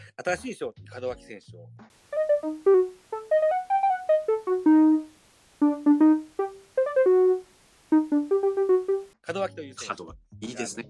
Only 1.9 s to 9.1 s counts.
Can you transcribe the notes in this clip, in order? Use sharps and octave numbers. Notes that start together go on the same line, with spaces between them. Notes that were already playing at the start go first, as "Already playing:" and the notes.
D5
D#5
D5
D#4
G4
F#4
A4
D#5
D#5
F#5
G5
G5
F#5
D#5
A4
F#4
D#4
D4
D4
D#4
G4
C5
D5
C5
F#4
D#4
D4
G4
G4
G4
F#4
G4